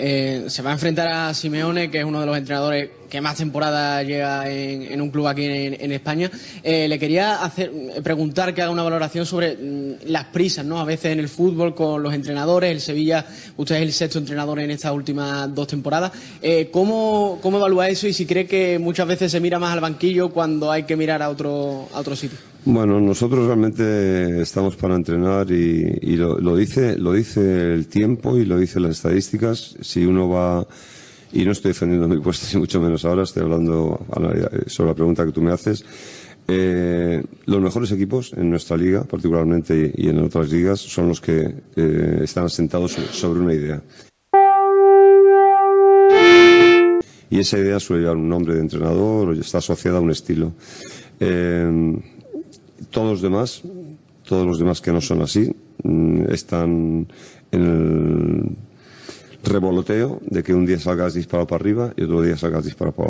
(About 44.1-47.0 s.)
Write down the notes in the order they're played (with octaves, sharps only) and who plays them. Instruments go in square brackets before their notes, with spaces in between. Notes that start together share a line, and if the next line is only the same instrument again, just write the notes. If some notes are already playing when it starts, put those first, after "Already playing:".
[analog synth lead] G4
[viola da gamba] F4 A4